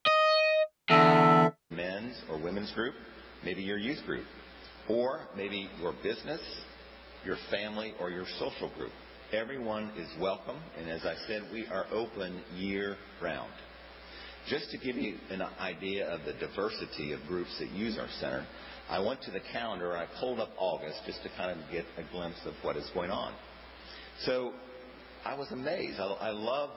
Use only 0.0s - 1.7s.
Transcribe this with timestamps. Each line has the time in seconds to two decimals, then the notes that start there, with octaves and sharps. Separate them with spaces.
0.07 D#5
0.90 E2 D3 A4 E5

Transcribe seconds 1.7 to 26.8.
men's or women's group, maybe your youth group, or maybe your business, your family, or your social group. Everyone is welcome, and as I said, we are open year round. Just to give you an idea of the diversity of groups that use our center, I went to the calendar I pulled up August just to kind of get a glimpse of what is going on. So I was amazed. I, I love